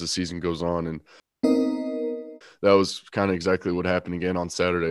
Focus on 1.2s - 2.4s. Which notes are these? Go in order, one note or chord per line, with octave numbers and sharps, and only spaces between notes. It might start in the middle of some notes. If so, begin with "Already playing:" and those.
B3 C4 D#4 A#4 D#5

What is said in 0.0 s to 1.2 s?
the season goes on. And